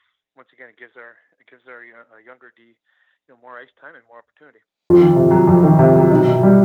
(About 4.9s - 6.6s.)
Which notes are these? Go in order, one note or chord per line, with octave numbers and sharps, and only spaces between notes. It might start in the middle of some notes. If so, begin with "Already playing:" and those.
Already playing: F2 F4
D#3
C3
F#3
F2
D#3
C3
F#3
B2 D#4
B2
G3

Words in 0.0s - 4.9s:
once again, it gives our it gives our uh, younger D you know more ice time and more opportunity.